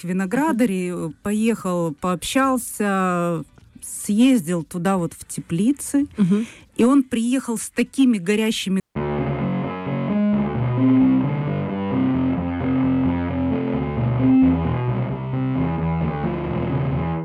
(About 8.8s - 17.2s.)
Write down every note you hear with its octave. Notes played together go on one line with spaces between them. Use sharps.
D2
C#3
F#2
F#2
C#3
G#3
D2
B2
C4
C2
D3
G2
G2
C3
F2
F2
C3
F2
F2
C3
A3
D2
B2
C4
E2
B2
C2
C2
C3
E2
E2
D2
F3
E1
C#3
E2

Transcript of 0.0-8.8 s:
виноградарей, э, поехал, пообщался, съездил туда вот в теплицы, Мгм. и он приехал с такими горящими